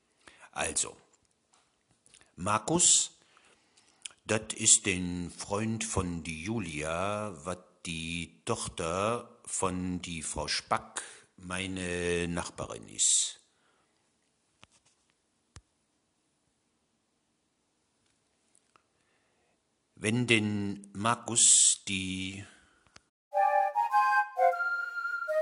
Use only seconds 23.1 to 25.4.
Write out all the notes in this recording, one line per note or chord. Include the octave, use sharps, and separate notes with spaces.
D5 G5 G#5
G#5 A#5
G#5 C6 G6
C5 F5 F#5
F6
D#5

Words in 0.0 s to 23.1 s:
Also, Markus, das ist den Freund von die Julia, wat die Tochter von die Frau Spack, meine Nachbarin ist. Wenn denn Markus die